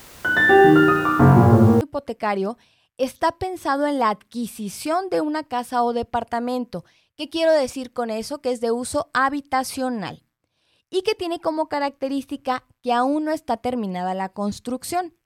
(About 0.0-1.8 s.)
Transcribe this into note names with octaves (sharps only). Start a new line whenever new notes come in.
F#6
A6
G4
D#3
F6
D#6
D6
F#1
A#2
A2
A#3